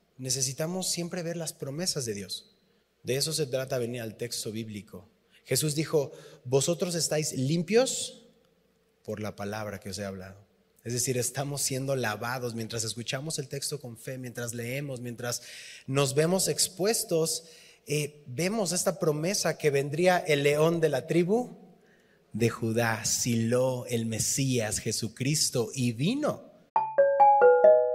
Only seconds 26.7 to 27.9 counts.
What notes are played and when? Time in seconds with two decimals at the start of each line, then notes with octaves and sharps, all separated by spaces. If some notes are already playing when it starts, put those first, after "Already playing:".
26.76 A5
26.98 C#5
27.20 G#5
27.42 B4
27.64 D#5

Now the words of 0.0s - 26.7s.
necesitamos siempre ver las promesas de Dios. De eso se trata venir al texto bíblico. Jesús dijo, vosotros estáis limpios por la palabra que os he hablado. Es decir, estamos siendo lavados mientras escuchamos el texto con fe, mientras leemos, mientras nos vemos expuestos eh, vemos esta promesa que vendría el león de la tribu de Judá, Silo, el Mesías, Jesucristo, y vino.